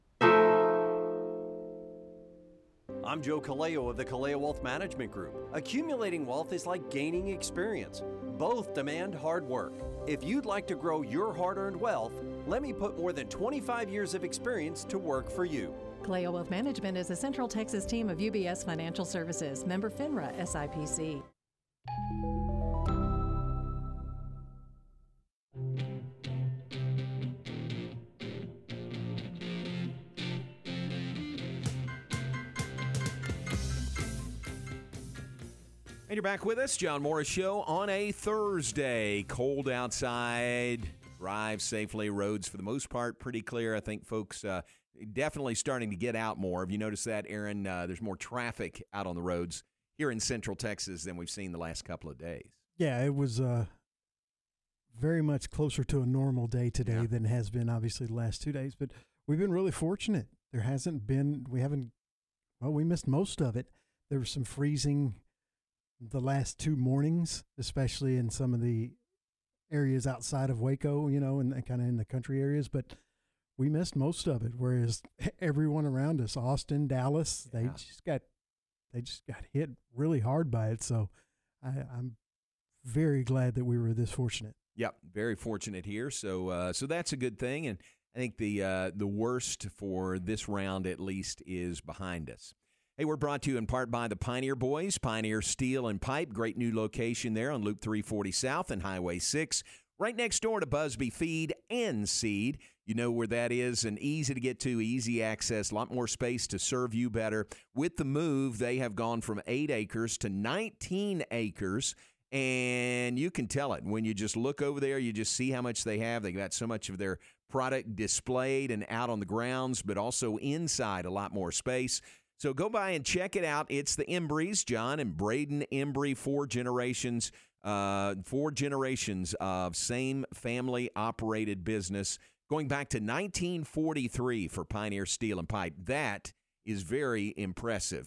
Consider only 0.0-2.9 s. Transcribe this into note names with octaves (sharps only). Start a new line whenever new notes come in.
F3 A3 D#4 E5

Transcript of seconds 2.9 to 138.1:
I'm Joe Kaleo of the Kaleo Wealth Management Group. Accumulating wealth is like gaining experience. Both demand hard work. If you'd like to grow your hard earned wealth, let me put more than 25 years of experience to work for you. Kaleo Wealth Management is a Central Texas team of UBS Financial Services, member FINRA SIPC. And you're back with us, John Morris Show on a Thursday. Cold outside. Drive safely. Roads, for the most part, pretty clear. I think folks uh, definitely starting to get out more. Have you noticed that, Aaron? Uh, there's more traffic out on the roads here in Central Texas than we've seen the last couple of days. Yeah, it was uh, very much closer to a normal day today than it has been obviously the last two days. But we've been really fortunate. There hasn't been, we haven't, well, we missed most of it. There was some freezing the last two mornings, especially in some of the areas outside of Waco, you know, and, kind of in the country areas. But we missed most of it. Whereas everyone around us, Austin, Dallas, they just got they just got hit really hard by it. So I, I'm very glad that we were this fortunate. Yep, very fortunate here. So, uh, so that's a good thing, and I think the uh, the worst for this round at least is behind us. Hey, we're brought to you in part by the Pioneer Boys, Pioneer Steel and Pipe. Great new location there on Loop 340 South and Highway 6, right next door to Busby Feed and Seed. You know where that is, and easy to get to, easy access, a lot more space to serve you better. With the move, they have gone from eight acres to 19 acres. And you can tell it when you just look over there, you just see how much they have. They got so much of their product displayed and out on the grounds, but also inside a lot more space. So go by and check it out. It's the Embreys, John and Braden Embry, four generations, uh, four generations of same family operated business going back to 1943 for Pioneer Steel and Pipe. That is very impressive.